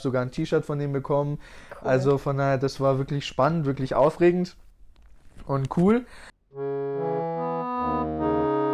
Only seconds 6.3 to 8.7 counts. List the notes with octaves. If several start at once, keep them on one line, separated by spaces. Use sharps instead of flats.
C#3
E3
B3
D#2
C#3 D#4